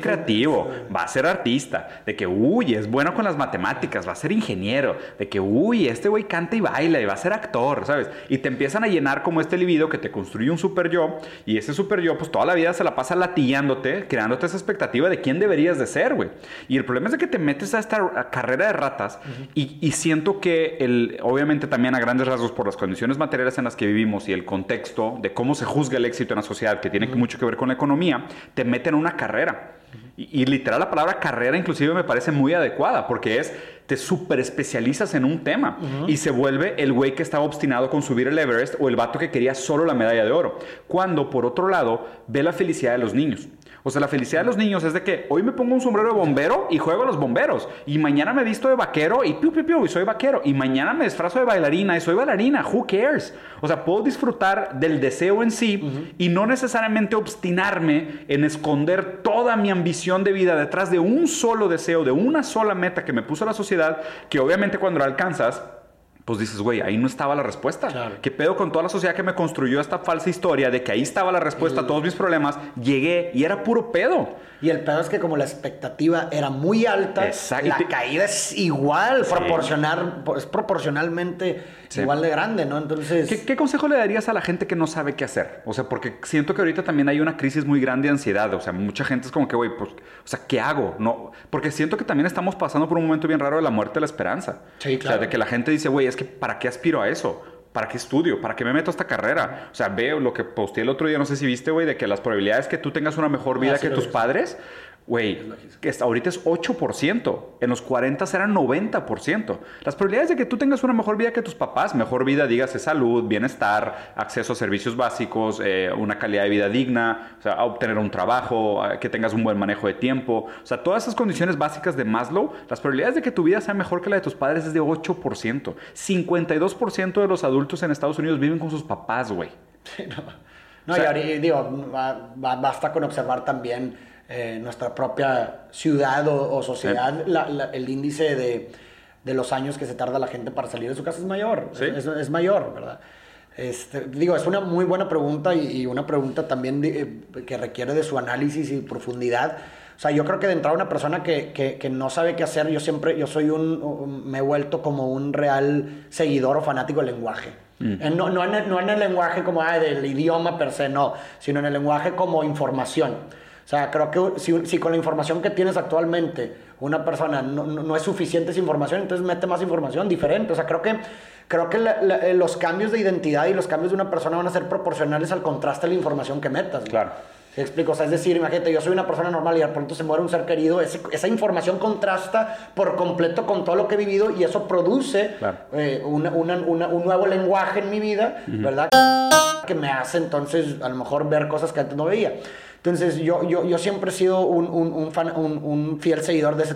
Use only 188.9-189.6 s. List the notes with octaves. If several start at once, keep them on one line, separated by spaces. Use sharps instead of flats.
C4
D#4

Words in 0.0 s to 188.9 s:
creativo, va a ser artista, de que, uy, es bueno con las matemáticas, va a ser ingeniero, de que, uy, este güey canta y baila y va a ser actor, ¿sabes? Y te empiezan a llenar como este libido que te construye un super yo y ese super yo, pues toda la vida se la pasa latillándote, creándote esa expectativa de quién deberías de ser, güey. Y el problema es de que te metes a esta carrera de ratas y, y siento que, el, obviamente también a grandes rasgos por las condiciones materiales en las que vivimos y el contexto, de cómo se juzga el éxito en la sociedad, que tiene mucho que ver con la economía, te mete en una carrera. Y, literal la palabra carrera inclusive me parece muy adecuada porque es, te super especializas en un tema y se vuelve el güey que estaba obstinado con subir el Everest o el vato que quería solo la medalla de oro. Cuando por otro lado ve la felicidad de los niños. O sea, la felicidad de los niños es de que hoy me pongo un sombrero de bombero y juego a los bomberos. Y mañana me visto de vaquero y piu, piu, piu, y soy vaquero. Y mañana me disfrazo de bailarina y soy bailarina. Who cares? O sea, puedo disfrutar del deseo en sí y no necesariamente obstinarme en esconder toda mi ambición de vida detrás de un solo deseo, de una sola meta que me puso la sociedad, que obviamente cuando la alcanzas pues dices, güey, ahí no estaba la respuesta. ¿Qué pedo con toda la sociedad que me construyó esta falsa historia de que ahí estaba la respuesta a todos mis problemas? Llegué y era puro pedo. Y el pedo es que como la expectativa era muy alta, la caída es igual, proporcional, es proporcionalmente igual de grande, ¿no? Entonces... ¿Qué, consejo le darías a la gente que no sabe qué hacer? O sea, porque siento que ahorita también hay una crisis muy grande de ansiedad. O sea, mucha gente es como que, güey, pues, o sea, ¿qué hago? No, porque siento que también estamos pasando por un momento bien raro de la muerte de la esperanza. Sí, claro. O sea, de que la gente dice, güey, es que ¿para qué aspiro a eso? ¿Para qué estudio? ¿Para qué me meto a esta carrera? O sea, veo lo que posté el otro día, no sé si viste, güey, de que las probabilidades que tú tengas una mejor vida ah, que tus padres, Güey, que ahorita es 8%. En los 40 eran 90%. Las probabilidades de que tú tengas una mejor vida que tus papás, mejor vida, dígase salud, bienestar, acceso a servicios básicos, eh, una calidad de vida digna, o sea, obtener un trabajo, que tengas un buen manejo de tiempo. O sea, todas esas condiciones básicas de Maslow, las probabilidades de que tu vida sea mejor que la de tus padres es de 8%. 52% de los adultos en Estados Unidos viven con sus papás, güey. no, y digo, basta con observar también eh, nuestra propia ciudad o, sociedad, el índice de, de, los años que se tarda la gente para salir de su casa es mayor. Es, mayor, ¿verdad? Este, digo, es una muy buena pregunta y, una pregunta también eh, que requiere de su análisis y profundidad. O sea, yo creo que de entrada una persona que, que, no sabe qué hacer, yo siempre, yo soy un, me he vuelto como un real seguidor o fanático del lenguaje. Mm. No, no, en el, no, en el, lenguaje como del idioma per se, no, sino en el lenguaje como información. O sea, creo que si, si, con la información que tienes actualmente una persona no, no, es suficiente esa información, entonces mete más información diferente. O sea, creo que, creo que eh, los cambios de identidad y los cambios de una persona van a ser proporcionales al contraste de la información que metas. Claro. ¿Te explico? O sea, es decir, imagínate, yo soy una persona normal y de pronto se muere un ser querido, esa información contrasta por completo con todo lo que he vivido y eso produce eh, una, una, un nuevo lenguaje en mi vida, ¿verdad?